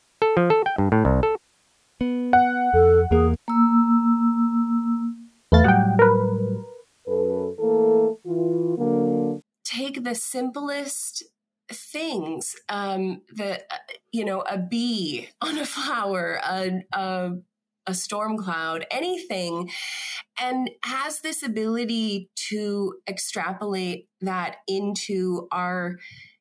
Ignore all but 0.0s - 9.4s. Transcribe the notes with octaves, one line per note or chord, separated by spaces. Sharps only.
A4
F3
A4
G5
G2
A2
C2
A4
B3
F#5
F2 A4
E2 A#3 G#4
A#3 E6
E2 A3 B4 F5 A6
A2 F#3 G3 F#5 G5
A#4 B4
F#2 A4 B4
E3 A3 A#3 A4
E3 F4
D3 F#3 A#3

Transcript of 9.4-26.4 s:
take the simplest things, um, the, uh, you know, a bee on a flower, a, a, a storm cloud, anything, and has this ability to extrapolate that into our